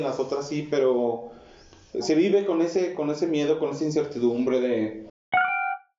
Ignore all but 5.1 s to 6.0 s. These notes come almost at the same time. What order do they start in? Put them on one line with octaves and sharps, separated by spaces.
F#5 F6 F#6 D6 G5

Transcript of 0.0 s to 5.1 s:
en las otras sí, pero se vive con ese, con ese miedo, con esa incertidumbre de...